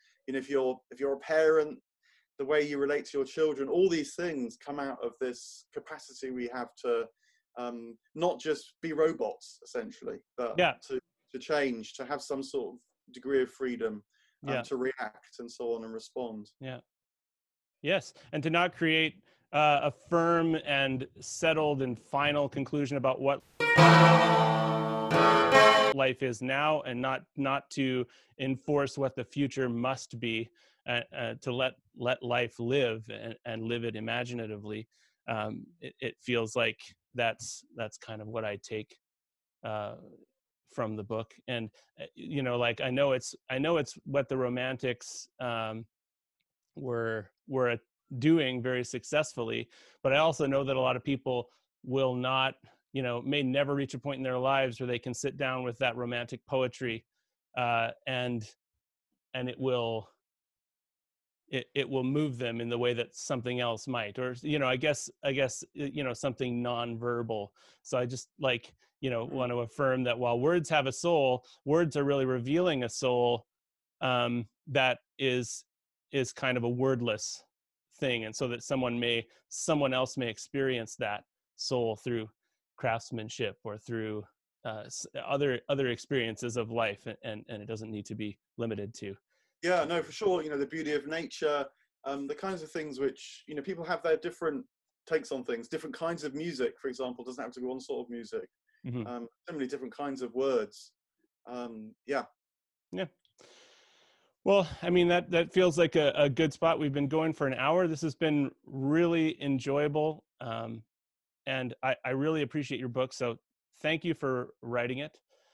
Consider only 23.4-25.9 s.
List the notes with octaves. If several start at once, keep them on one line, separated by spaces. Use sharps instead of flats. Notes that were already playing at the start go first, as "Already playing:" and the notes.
A#4
A2 D#3 A3
E2 A2
G#3 C4